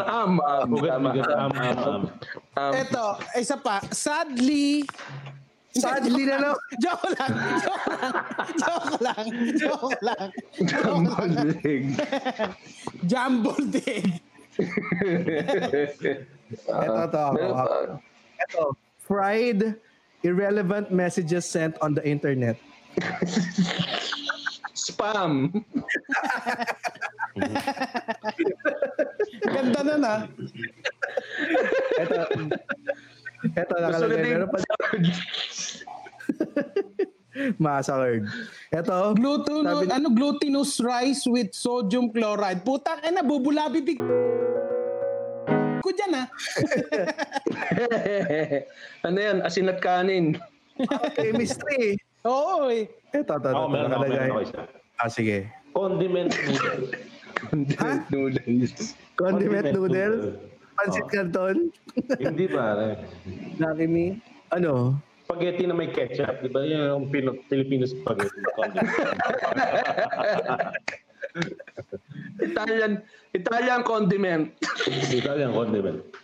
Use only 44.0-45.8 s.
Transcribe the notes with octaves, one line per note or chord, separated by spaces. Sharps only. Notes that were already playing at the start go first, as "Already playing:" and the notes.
Already playing: A#2 B3 F4 F#4 G#4
B4
A#4
B4
C#5
B4
C#5
C#5
D#3 G#3 B3